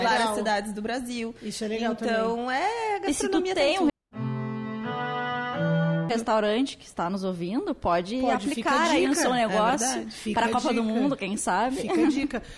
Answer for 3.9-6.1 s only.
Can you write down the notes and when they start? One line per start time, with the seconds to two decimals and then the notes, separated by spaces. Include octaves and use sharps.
4.14 C3 A3
4.84 D3 B3
5.54 E3 D4